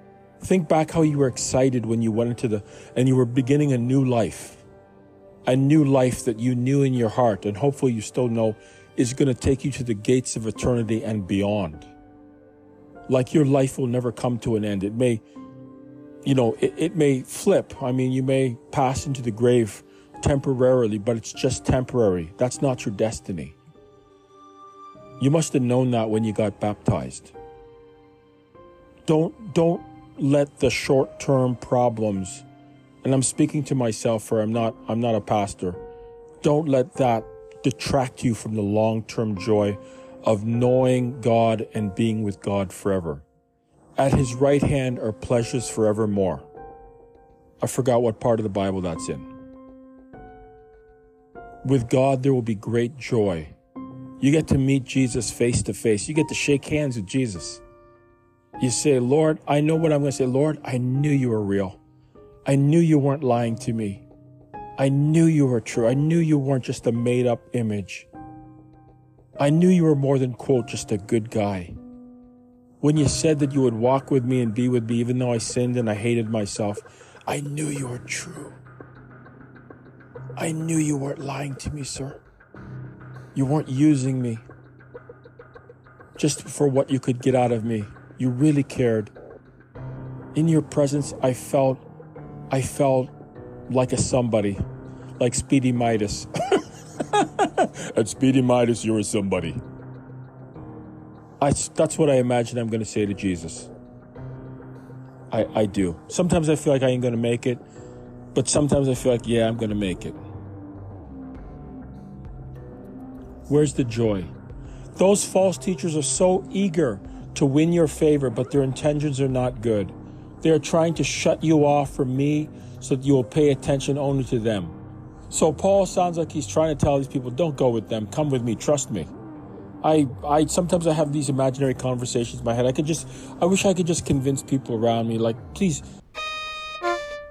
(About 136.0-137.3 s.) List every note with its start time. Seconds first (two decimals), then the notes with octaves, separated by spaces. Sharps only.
136.15 D#5
136.82 F4 D5